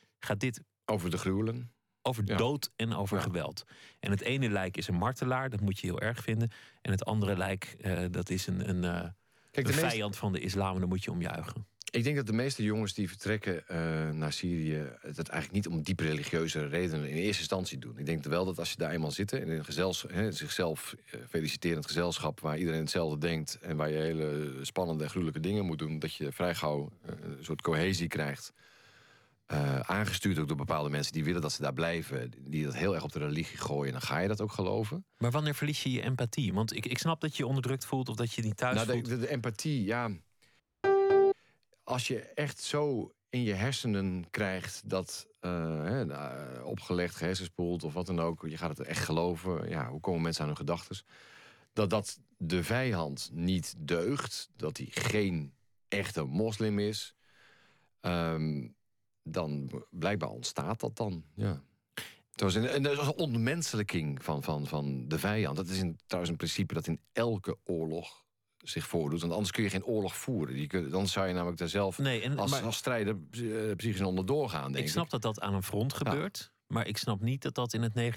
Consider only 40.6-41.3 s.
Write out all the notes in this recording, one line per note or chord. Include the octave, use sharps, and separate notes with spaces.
G4
G4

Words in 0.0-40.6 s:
gaat dit Over de gruwelen. Over Ja. dood en over Ja. geweld. En het ene lijk is een martelaar, dat moet je heel erg vinden. En het andere lijk, eh, dat is een, een, eh, Kijk, een vijand van de islam en dan moet je omjuichen. Ik denk dat de meeste jongens die vertrekken eh, naar Syrië... het eigenlijk niet om diep religieuze redenen in eerste instantie doen. Ik denk wel dat als je daar eenmaal zit... in een gezels, hè, zichzelf feliciterend gezelschap... waar iedereen hetzelfde denkt... en waar je hele spannende en gruwelijke dingen moet doen... dat je vrij gauw een soort cohesie krijgt. Eh, aangestuurd ook door bepaalde mensen die willen dat ze daar blijven... die dat heel erg op de religie gooien... dan ga je dat ook geloven. Maar wanneer verlies je je empathie? Want ik, ik snap dat je je onderdrukt voelt of dat je niet thuis Nou, de, voelt. de, de empathie, ja.